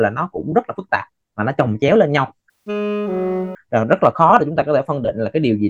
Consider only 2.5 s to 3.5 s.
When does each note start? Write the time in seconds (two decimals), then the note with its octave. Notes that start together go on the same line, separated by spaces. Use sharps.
2.68 G#3
3.07 F#3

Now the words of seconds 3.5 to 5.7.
Rồi rất là khó để chúng ta có thể phân định là cái điều gì